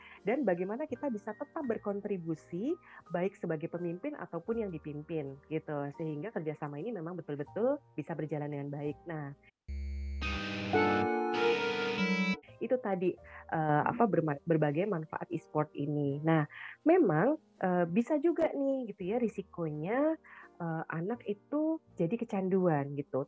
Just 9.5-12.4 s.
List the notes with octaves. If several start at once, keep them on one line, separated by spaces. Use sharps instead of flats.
C#2
G2 D#4
A#3 D4 F4 A4 F#5 G#5
C2 B3 A#4
F#3 G3 E4